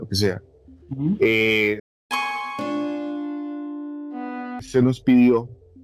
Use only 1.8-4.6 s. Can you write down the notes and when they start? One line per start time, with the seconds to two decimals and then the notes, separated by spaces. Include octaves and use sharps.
2.11 G#5 C6 C#6
2.59 D4 F4
4.13 B3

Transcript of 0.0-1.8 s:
lo que sea, eh,